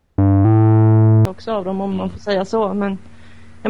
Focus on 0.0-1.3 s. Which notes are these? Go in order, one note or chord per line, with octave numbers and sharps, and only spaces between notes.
G2
A2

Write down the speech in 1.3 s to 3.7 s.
också av dem om man får säga så. Men jag